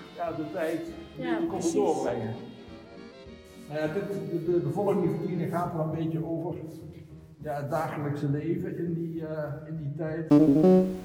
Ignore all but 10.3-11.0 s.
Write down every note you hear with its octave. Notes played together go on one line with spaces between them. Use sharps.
D3
D#3
C#3
D#3
F#3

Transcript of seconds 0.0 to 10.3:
ja, de tijd Ja, konden precies. doorbrengen. Ja, dit, de, de, gaat er een beetje over ja, het dagelijkse leven in die, eh, in die tijd.